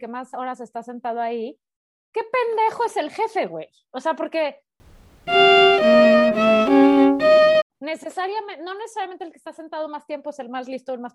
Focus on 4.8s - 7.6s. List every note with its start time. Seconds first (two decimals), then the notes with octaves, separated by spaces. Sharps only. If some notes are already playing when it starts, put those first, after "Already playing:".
5.30 G4 F5
5.81 A#3 D#5
6.34 A3 E5
6.68 C#4 G4
7.22 D#5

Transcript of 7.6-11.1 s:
necesariamente, no necesariamente el que está sentado más tiempo es el más listo, el más